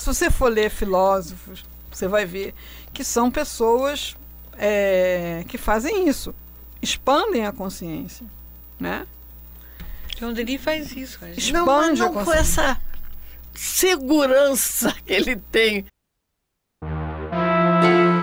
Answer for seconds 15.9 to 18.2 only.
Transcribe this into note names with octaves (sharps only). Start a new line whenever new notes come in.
D#2
F3 E4
F4 A4 F#5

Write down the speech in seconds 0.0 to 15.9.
Se você for ler filósofos, você vai ver que são pessoas é, que fazem isso, expandem a consciência, né? John Denis faz isso. Expande não, mas não com essa segurança que ele tem